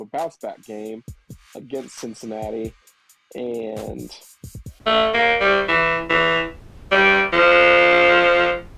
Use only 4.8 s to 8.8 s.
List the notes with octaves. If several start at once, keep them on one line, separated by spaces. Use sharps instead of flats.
A3
A#3
G3
E3
E3
G3
F3